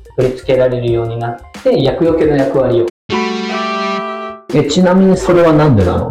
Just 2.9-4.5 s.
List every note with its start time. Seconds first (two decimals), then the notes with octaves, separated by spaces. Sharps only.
3.10 G3 A3 F#4 B5
3.49 G4 E5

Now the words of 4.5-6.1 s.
え、ちなみにそれはなんでなの？